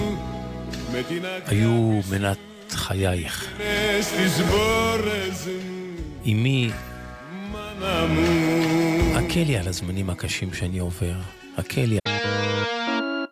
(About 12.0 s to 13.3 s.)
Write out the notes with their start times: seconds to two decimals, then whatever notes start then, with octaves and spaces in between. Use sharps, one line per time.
12.06 G#2 A#3 G#5
12.24 G#2 B4
12.87 C#4 E4 F6